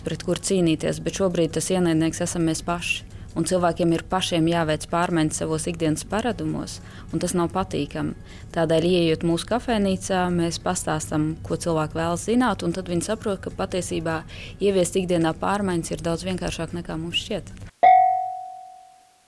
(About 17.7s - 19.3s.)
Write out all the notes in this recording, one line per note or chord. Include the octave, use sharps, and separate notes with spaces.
F5 F#5